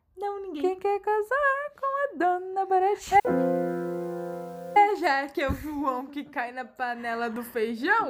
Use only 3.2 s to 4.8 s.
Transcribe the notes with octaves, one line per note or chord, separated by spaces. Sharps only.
F3 C4 F4 B4